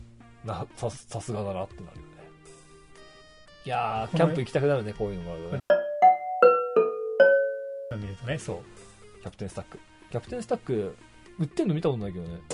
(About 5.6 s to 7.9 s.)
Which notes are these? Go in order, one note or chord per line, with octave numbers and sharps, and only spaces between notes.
D5
F#5
B4
A4
C#5